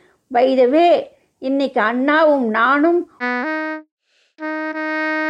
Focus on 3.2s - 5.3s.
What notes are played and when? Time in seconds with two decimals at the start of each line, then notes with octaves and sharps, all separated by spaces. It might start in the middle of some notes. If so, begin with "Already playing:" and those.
Already playing: B3
3.44 D#4
4.41 D#4
4.74 D#4